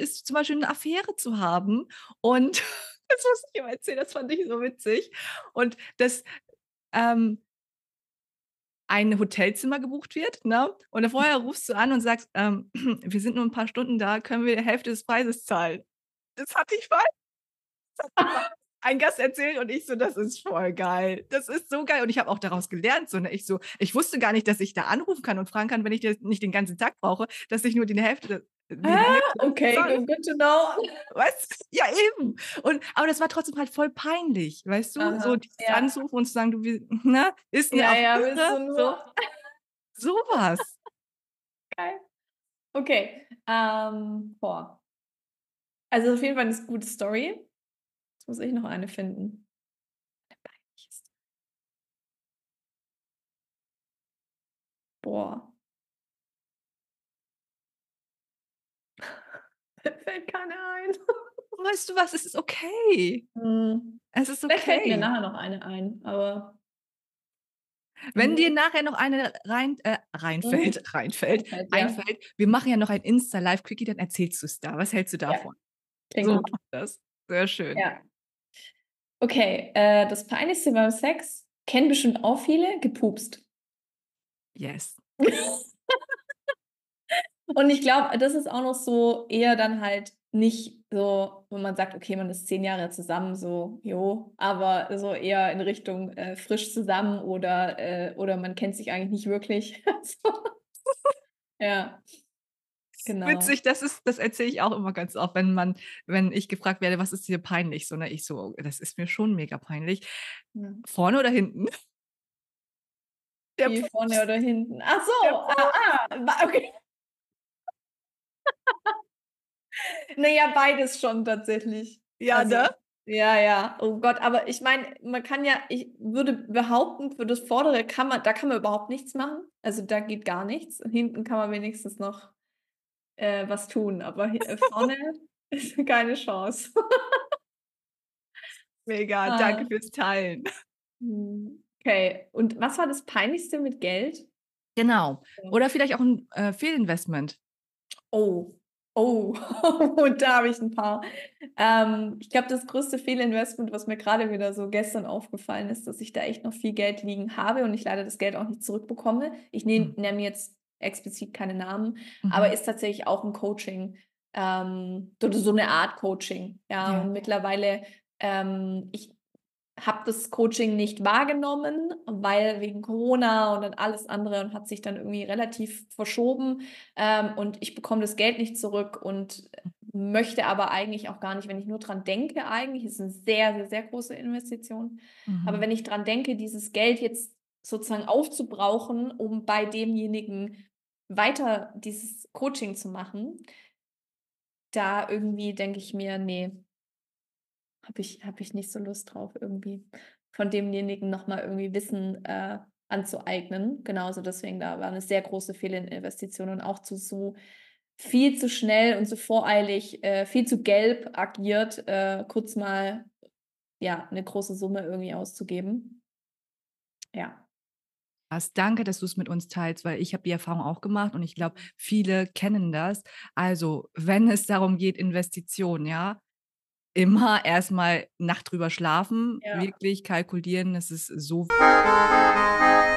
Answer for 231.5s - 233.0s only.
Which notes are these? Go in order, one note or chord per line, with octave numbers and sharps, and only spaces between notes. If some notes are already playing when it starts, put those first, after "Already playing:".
Already playing: A#4
C4 D#4 G#4
G#3 A4
C4 D#4 G#4
G#3 D#5
C4 D#4 G#4